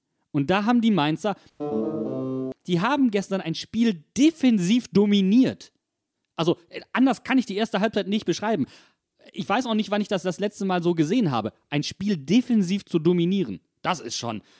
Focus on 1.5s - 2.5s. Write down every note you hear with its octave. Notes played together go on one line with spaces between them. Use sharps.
D3
A2
D#3
A2
C3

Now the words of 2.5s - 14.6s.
die haben gestern ein Spiel defensiv dominiert. Also äh, anders kann ich die erste Halbzeit nicht beschreiben. Ich weiß auch nicht, wann ich das das letzte Mal so gesehen habe. Ein Spiel defensiv zu dominieren, das ist schon,